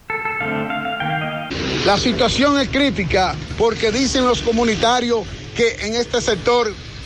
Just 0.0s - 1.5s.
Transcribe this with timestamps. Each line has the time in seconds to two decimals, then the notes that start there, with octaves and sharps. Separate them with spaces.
0.10 A4
0.25 A4
0.40 D3 A3 C4 F5
0.70 F5
0.85 F5
1.00 D#3 A#3 G5
1.10 F5
1.21 D#5
1.31 F5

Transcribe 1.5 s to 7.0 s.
La situación es crítica porque dicen los comunitarios que en este sector